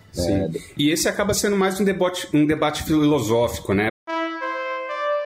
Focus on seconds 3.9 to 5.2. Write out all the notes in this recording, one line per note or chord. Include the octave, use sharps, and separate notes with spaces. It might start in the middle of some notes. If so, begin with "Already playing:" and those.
E4
C5
D5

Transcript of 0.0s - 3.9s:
Sim. É... E esse acaba sendo mais um debate, um debate filosófico, né?